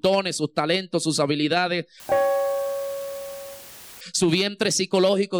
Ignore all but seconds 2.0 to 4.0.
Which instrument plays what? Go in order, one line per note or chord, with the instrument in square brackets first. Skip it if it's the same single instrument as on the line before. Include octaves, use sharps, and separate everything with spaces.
[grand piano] C#5 G5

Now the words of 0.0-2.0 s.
dones, sus talentos, sus habilidades.